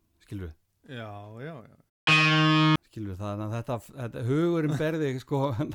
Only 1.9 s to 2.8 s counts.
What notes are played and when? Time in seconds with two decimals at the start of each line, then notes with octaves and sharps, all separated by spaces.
2.08 D#3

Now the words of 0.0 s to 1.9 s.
skilur við, Já, já, já.